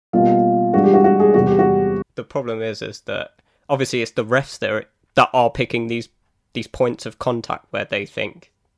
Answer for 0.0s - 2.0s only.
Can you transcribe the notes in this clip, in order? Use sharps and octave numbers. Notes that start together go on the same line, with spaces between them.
B2 G3 A#3 F4
G2 E3 G#3 F#4
G4
F#4
F#4
G#4
E2 C3 E3 G3 F#4
G4
F#4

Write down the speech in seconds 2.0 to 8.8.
The problem is, is that obviously it's the refs that are, that are picking these these points of contact where they think